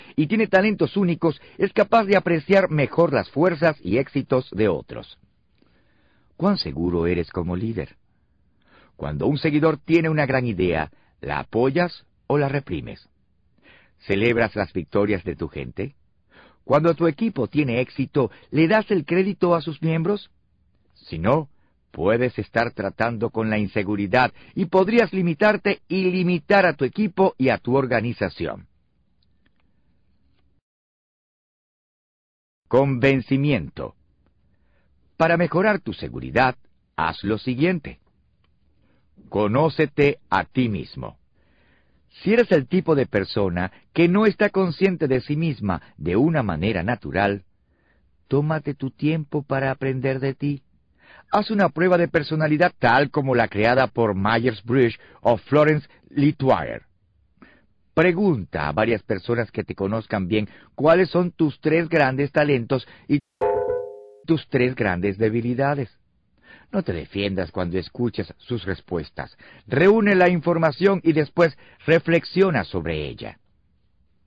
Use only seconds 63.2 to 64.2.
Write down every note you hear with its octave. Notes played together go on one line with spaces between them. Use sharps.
G#4 B4 C5 F5 A5
B4
B4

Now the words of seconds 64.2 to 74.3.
tus tres grandes debilidades. No te defiendas cuando escuches sus respuestas. Reúne la información y después reflexiona sobre ella.